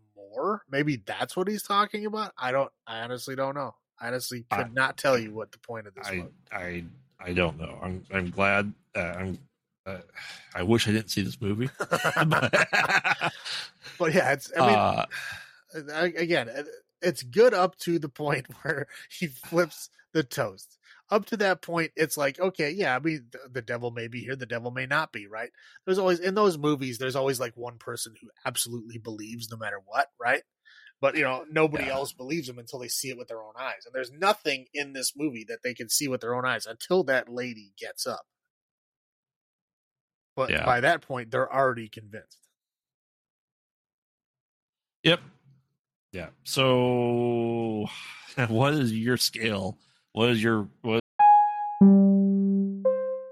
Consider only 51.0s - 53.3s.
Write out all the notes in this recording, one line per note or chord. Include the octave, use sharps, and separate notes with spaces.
G#5
G3
C5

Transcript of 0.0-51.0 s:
more. Maybe that's what he's talking about. I don't. I honestly don't know. I honestly could I- not tell you what the point of this I was. I I don't know. I'm I'm glad. Uh, I'm. Uh, I wish I didn't see this movie. but, But yeah, it's. I mean, uh, again, it's good up to the point where he flips the toast. Up to that point, it's like, okay, yeah, I mean, the, the devil may be here, the devil may not be, right? There's always, in those movies, there's always like one person who absolutely believes no matter what, right? But, you know, nobody Yeah. else believes him until they see it with their own eyes. And there's nothing in this movie that they can see with their own eyes until that lady gets up. But Yeah. by that point, they're already convinced. Yep. Yeah. So, what is your scale? What is your what